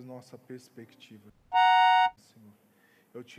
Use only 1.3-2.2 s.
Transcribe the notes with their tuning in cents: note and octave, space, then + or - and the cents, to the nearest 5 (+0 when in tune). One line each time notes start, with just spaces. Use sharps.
F#5 +0 A#5 +0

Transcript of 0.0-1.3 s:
nossa perspectiva,